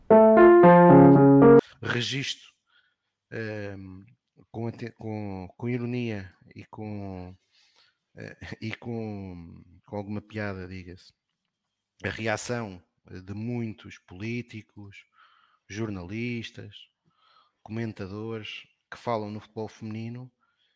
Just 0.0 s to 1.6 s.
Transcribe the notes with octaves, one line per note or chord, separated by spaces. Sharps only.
A3
F4
F3
C#3
C#3
A#3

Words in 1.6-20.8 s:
Registro com, com, com ironia e com, e com, com alguma piada, diga-se, a reação de muitos políticos, jornalistas, comentadores que falam no futebol feminino